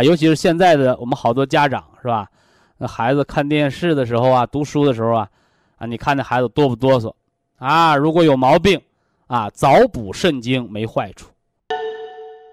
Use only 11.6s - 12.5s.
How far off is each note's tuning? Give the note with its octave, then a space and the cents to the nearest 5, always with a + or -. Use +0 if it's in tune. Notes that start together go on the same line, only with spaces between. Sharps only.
A4 +10 F#5 +0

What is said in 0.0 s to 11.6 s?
尤其是现在的我们好多家长，是吧？那孩子看电视的时候啊，读书的时候啊，啊，你看那孩子哆不哆嗦？啊，如果有毛病，啊，早补肾精没坏处，